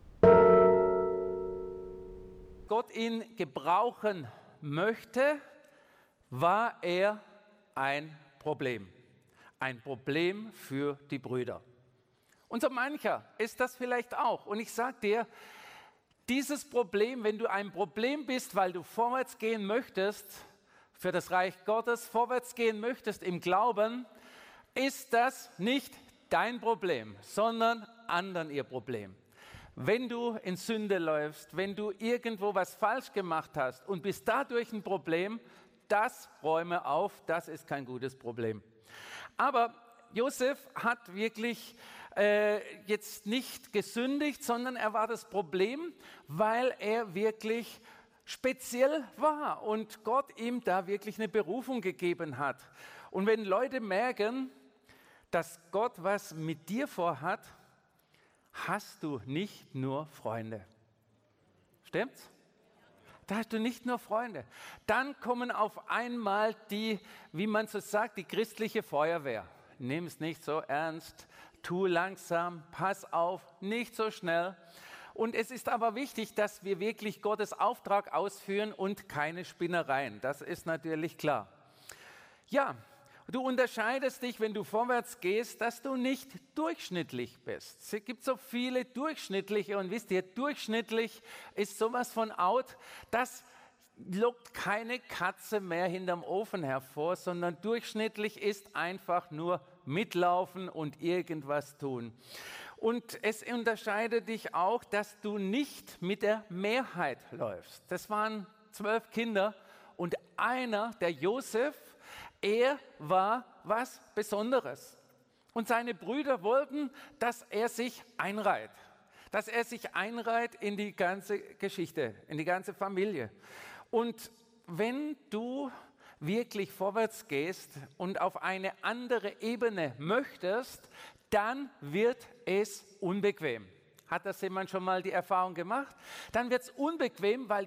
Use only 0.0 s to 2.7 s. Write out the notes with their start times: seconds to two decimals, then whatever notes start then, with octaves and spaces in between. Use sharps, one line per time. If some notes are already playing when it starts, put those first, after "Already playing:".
0.23 F#3 A4 A#4 E5